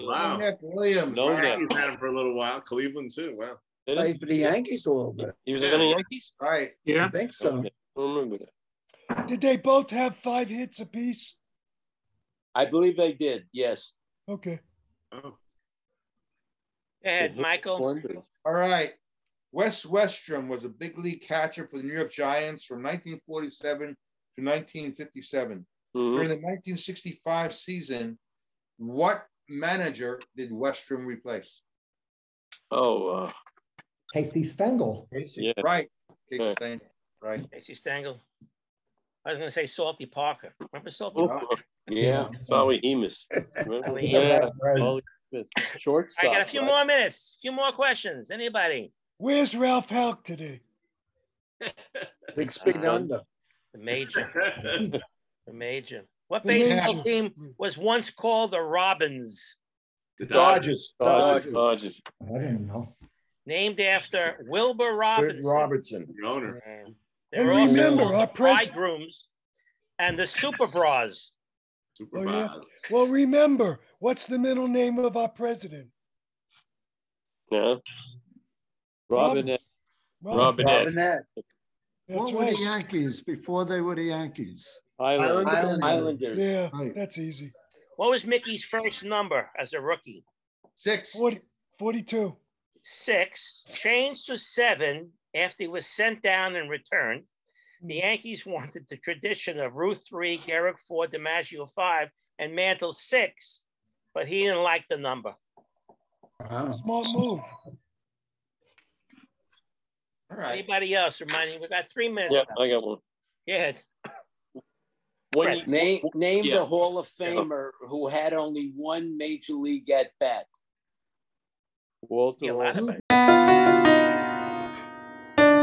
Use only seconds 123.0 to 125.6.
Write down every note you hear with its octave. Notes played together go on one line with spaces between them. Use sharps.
B3
F4
F#4
F4
D#4
D4